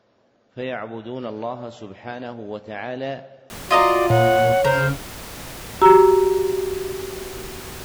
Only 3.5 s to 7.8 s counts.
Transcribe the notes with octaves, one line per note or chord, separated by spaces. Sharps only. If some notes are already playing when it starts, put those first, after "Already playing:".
F4 F#4 D5 D#5 A#5
A#2 C#5 F#5
C#3 A#4 C5
F#4 G4 A#5 E6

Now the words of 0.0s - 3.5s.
فيعبدون الله سبحانه وتعالى